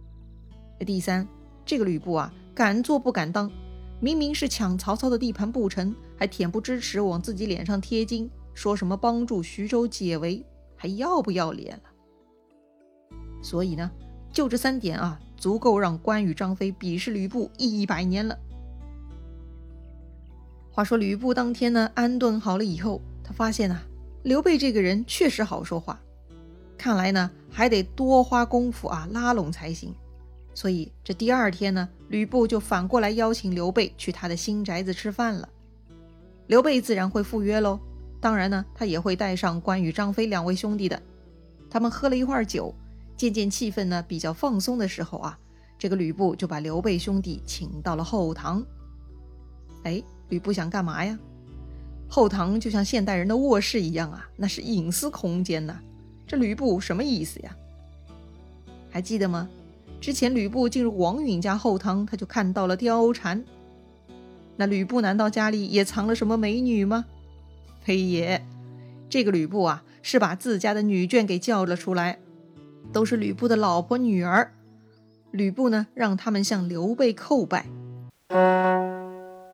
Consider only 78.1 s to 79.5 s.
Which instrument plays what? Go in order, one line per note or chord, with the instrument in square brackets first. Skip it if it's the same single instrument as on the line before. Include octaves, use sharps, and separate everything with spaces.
[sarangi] F#3